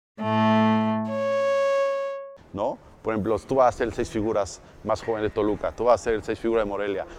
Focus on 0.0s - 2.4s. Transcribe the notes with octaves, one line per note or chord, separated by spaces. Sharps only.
A2 A3
C#5